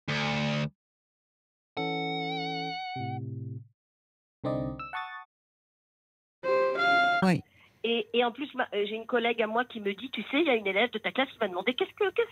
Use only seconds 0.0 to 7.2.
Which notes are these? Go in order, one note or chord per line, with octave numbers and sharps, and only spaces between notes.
D2
E3 C#4 A4 F#5
A2 C3
C2 D3 C4 D#4 D5 D#5
E6
F#5 A5 C#6 D#6 A6
G4 C5
F5